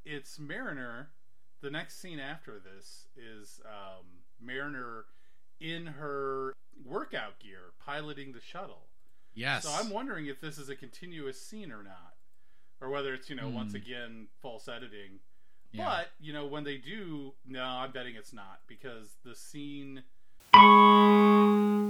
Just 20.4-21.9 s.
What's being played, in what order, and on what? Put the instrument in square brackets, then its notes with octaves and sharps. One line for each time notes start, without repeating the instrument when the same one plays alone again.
[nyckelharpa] G#3 [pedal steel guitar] B5 C#6